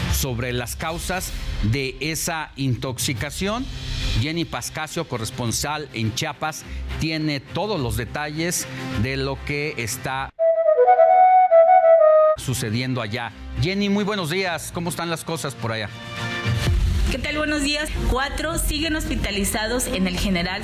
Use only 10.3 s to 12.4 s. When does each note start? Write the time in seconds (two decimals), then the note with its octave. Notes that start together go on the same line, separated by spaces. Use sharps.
10.39 E5
10.54 E5
10.66 D#5
10.77 B4
10.86 F#5
10.97 E5
11.07 F#5
11.51 E5
11.66 F#5
11.82 E5
11.98 D#5